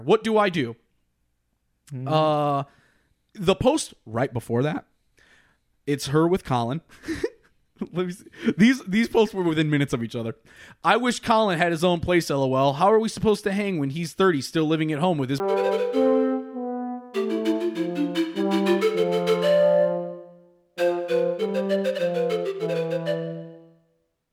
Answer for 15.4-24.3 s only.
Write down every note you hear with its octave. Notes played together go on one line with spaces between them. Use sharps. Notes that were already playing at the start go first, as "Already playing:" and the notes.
Already playing: G3
A4
B4
C5
A4
B4
C4 A4
B3
A3 G4
E4
E4
F4
F3 E4
D4
E4
G3 E4
E4
F4
A4
F3 A4
A4
A4
D5
F3 C5
F3 B4
G3 A4
C5
D5
C5
D5
F3 C5
B4
A4
G4
E3 A4
C5
B4
C5
D5